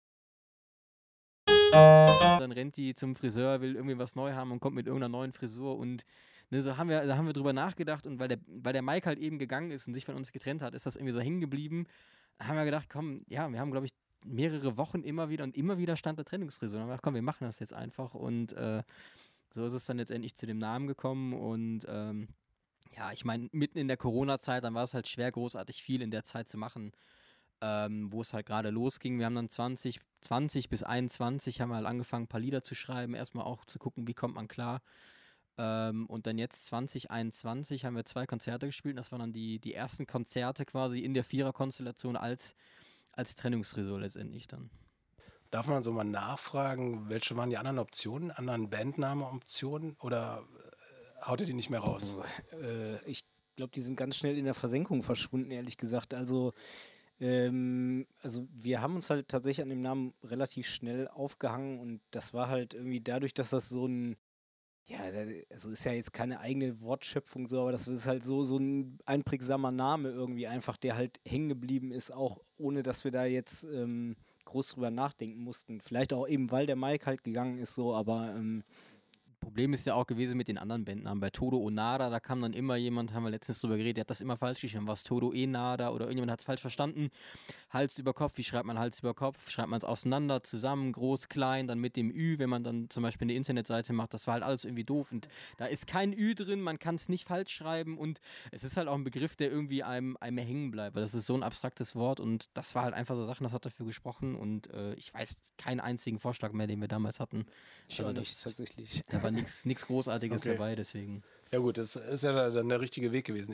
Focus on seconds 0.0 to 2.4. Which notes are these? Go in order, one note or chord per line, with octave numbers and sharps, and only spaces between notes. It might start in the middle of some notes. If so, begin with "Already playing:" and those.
G#4
D#3
C5
F3